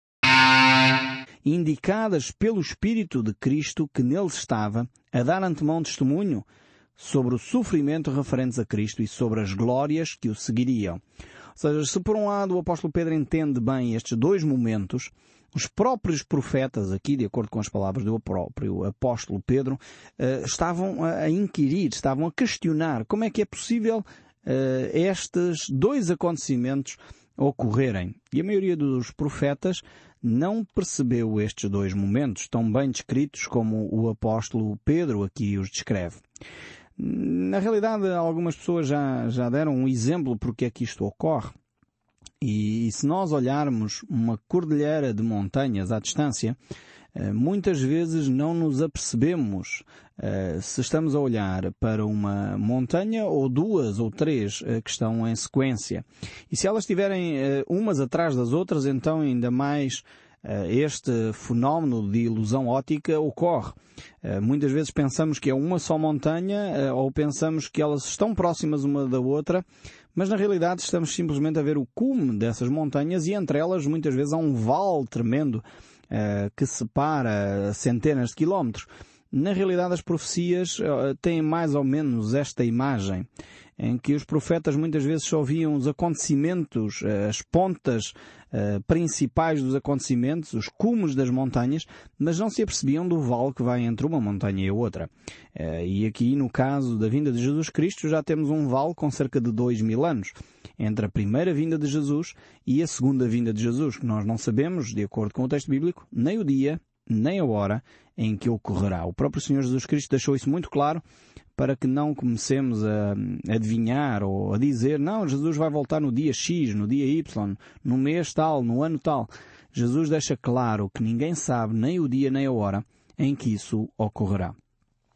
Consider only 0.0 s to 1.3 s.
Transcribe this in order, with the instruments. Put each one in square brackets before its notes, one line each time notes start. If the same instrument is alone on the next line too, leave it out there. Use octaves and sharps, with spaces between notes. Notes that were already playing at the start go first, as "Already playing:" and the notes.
[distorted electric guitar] C3